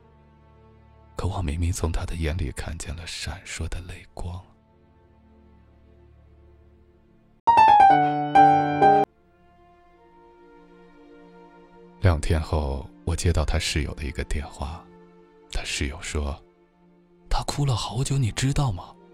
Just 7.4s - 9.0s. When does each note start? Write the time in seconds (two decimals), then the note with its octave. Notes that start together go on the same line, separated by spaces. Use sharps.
7.47 A#5
7.57 A5
7.68 G#5
7.80 G5
7.89 D3 F#5
8.35 D3 G5
8.81 G#3 G5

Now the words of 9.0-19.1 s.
两天后，我接到他室友的一个电话，他室友说：“他哭了好久，你知道吗？